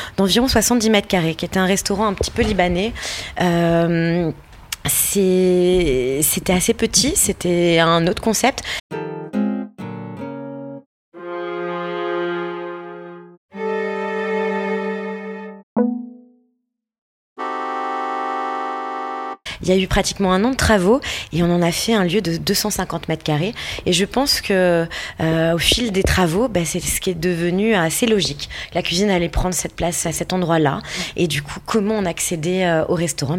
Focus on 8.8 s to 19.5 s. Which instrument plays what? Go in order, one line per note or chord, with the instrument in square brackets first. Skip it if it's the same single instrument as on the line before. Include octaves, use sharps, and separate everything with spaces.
[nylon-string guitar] D#3 F3 G4 A4
G#3 C4 C#4 F4
A#2 D3 F#3
C#3 A#3 C#4
[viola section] F3 G#4
[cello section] G3 A4 D#5
[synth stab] A3 B3
[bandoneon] C4 D#4 F#4 G4 A4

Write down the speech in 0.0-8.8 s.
d'environ 70 mètres carrés, qui était un restaurant un petit peu libanais. C'était assez petit, c'était un autre concept.